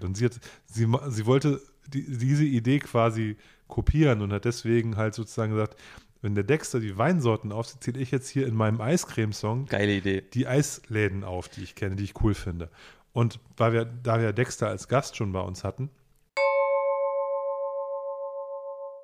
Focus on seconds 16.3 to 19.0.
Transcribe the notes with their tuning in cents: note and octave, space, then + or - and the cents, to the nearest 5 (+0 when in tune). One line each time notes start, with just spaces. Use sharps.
C#5 +0 A5 +0 C6 +15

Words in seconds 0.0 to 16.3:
Und sie hat, sie, sie wollte die, diese Idee quasi kopieren und hat deswegen halt sozusagen gesagt, wenn der Dexter die Weinsorten aufzählt, zähle ich jetzt hier in meinem Eiscreme-Song die Eisläden auf, die ich kenne, die ich cool finde. Und weil wir, da wir Dexter als Gast schon bei uns hatten,